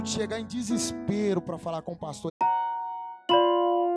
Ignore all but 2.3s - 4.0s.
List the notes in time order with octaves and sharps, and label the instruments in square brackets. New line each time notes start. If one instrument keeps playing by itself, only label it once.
[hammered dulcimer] F#5 [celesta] A#5
[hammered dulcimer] F4 [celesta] D5 B5 F#7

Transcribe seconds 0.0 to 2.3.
de chegar em desespero para falar com o pastor